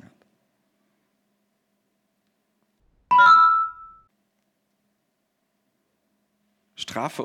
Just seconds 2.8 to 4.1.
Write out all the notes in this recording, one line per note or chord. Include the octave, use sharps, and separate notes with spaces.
B5
F6
E6